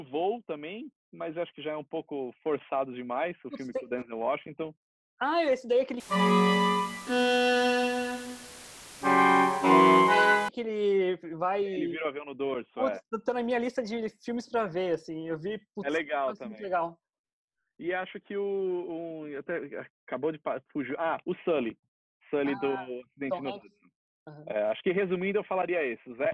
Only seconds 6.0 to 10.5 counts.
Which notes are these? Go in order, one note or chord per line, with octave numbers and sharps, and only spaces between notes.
F#3 A#3 G#4 D5 B5
B3
C#3 F#3 G3 G5 B5 C6
F#2 E3 F#3 B5 C6
G#3 B4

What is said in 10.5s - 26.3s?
que ele vai. Ele vira o avião no dorso. Putz, é. Tá na minha lista de filmes para ver, assim. Eu vi. Putz, é legal também. legal. E acho que o. o até, acabou de fugir. Ah, o Sully. Sully ah, do Acidente no uhum. é, Acho que resumindo, eu falaria esses: é